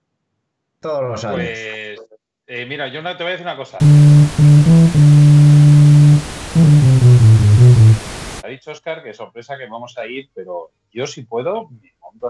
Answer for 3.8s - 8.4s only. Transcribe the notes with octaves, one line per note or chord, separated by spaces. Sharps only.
D3
D3
E3
D3
E3
D3
C3
B2
A2
G#2
B2
A2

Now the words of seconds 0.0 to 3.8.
Todos los años. Pues eh, mira, yo no te voy a decir una cosa.